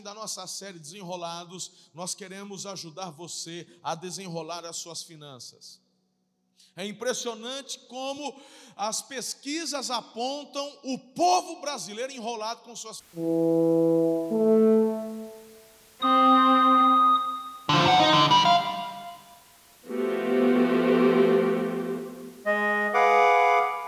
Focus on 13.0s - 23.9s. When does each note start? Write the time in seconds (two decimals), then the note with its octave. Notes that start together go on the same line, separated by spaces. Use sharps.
13.16 E3
14.32 A3
16.02 C4 D#6
17.69 D3 F3
17.85 F#2 F#5
18.00 D#4
18.13 D3
18.31 G3
18.45 F5
19.88 F3 A3 B3 F#4 G4 C5
22.46 G#3 D#5
22.94 G#4 B4 F5 F#5 D6